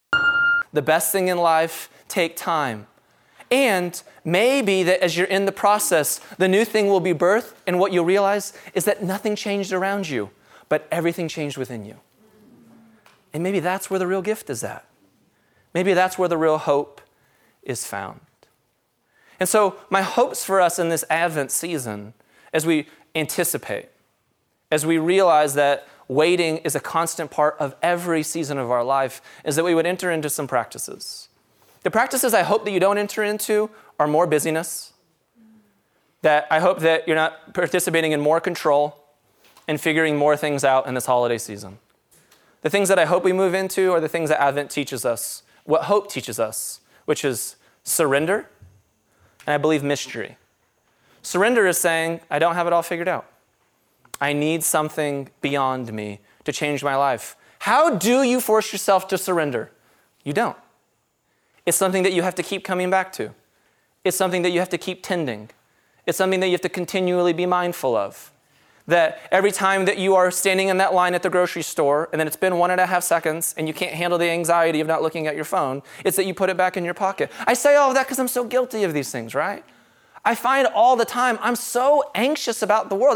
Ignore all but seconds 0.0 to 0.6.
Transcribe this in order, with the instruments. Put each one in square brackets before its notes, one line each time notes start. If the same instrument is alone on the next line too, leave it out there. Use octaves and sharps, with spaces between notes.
[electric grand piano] F6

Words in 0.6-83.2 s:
The best thing in life, take time. And maybe that as you're in the process, the new thing will be birthed, and what you'll realize is that nothing changed around you but everything changed within you. And maybe that's where the real gift is at. Maybe that's where the real hope is found. And so, my hopes for us in this Advent season, as we anticipate, as we realize that waiting is a constant part of every season of our life, is that we would enter into some practices. The practices I hope that you don't enter into are more busyness, that I hope that you're not participating in more control, and figuring more things out in this holiday season. The things that I hope we move into are the things that Advent teaches us, what hope teaches us, which is surrender and I believe mystery. Surrender is saying, I don't have it all figured out. I need something beyond me to change my life. How do you force yourself to surrender? You don't. It's something that you have to keep coming back to. It's something that you have to keep tending. It's something that you have to continually be mindful of that every time that you are standing in that line at the grocery store and then it's been one and a half seconds and you can't handle the anxiety of not looking at your phone, it's that you put it back in your pocket. I say all of that because I'm so guilty of these things, right? I find all the time I'm so anxious about the world.